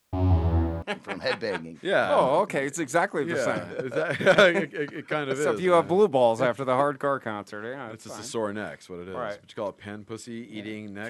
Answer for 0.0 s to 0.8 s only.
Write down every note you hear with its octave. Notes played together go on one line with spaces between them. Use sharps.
F#2
E2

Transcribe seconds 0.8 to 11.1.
from headbanging. Yeah. Oh, okay. It's exactly the Yeah. same. Is that- it, it- it kind of Except is. you have man. blue balls after the hardcore concert. Yeah, It's it's just a sore neck's what it is. Right. What you call it, pen, pussy, eating neck.